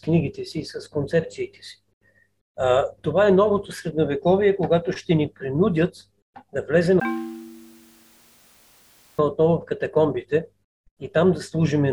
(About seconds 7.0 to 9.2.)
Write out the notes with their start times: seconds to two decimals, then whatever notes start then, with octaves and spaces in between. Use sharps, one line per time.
7.01 A#3 E4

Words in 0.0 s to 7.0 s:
книгите си и с концепциите си. А, това е новото средновековие, когато ще ни принудят да влезем